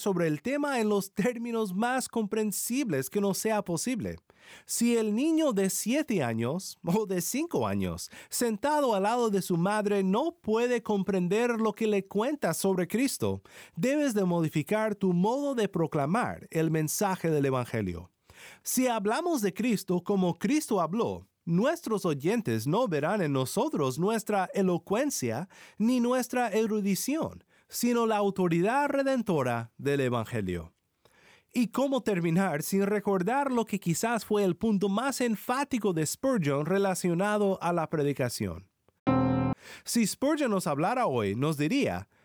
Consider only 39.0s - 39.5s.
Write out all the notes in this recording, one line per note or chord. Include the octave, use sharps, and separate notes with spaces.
E1 C4